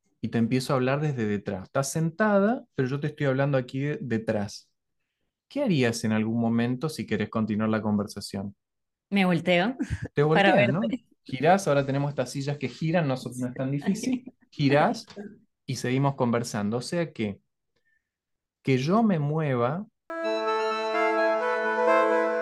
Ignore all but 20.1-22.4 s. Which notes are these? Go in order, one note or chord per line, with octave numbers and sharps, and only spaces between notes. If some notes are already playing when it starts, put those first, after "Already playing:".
Already playing: E4
A3 E6
A4 E6
F6
A3 E6
E4 F5
A3 G#5
A4 B4
A3 B4
B4
E4 C5
A3 B4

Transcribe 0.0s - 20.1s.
Y te empiezo a hablar desde detrás. Estás sentada, pero yo te estoy hablando aquí de- detrás. ¿Qué harías en algún momento si querés continuar la conversación? Me volteo Te volteas, ¿no? Girás, ahora tenemos estas sillas que giran, no, no es tan difícil. Girás y seguimos conversando. O sea que que yo me mueva,